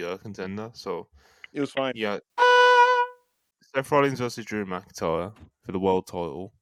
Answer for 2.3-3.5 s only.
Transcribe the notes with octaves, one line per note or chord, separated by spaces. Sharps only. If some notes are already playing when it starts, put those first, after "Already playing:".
B4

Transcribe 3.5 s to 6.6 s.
Seth Rollins versus Drew McIntyre for the world title